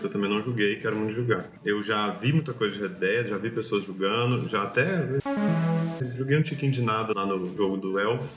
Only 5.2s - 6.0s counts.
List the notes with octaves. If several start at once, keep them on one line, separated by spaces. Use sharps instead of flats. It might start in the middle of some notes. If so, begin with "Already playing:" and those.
C#4
G#3
E3